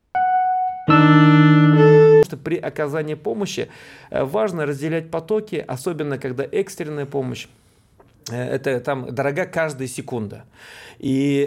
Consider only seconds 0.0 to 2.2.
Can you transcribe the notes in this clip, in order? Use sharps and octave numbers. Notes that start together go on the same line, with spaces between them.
F#5
D#3 D4 D#4 E6
A4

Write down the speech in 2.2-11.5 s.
что при оказании помощи э, важно разделять потоки, особенно когда экстренная помощь это там дорога каждая секунда. И